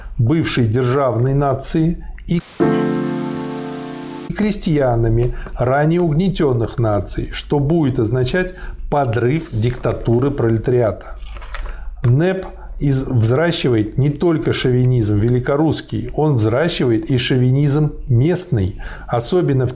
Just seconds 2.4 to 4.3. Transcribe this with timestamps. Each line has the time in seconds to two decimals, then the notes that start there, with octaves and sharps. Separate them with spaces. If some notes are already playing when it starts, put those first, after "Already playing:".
2.60 D3 F3 A3 C4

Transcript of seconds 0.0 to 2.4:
бывшей державной нации и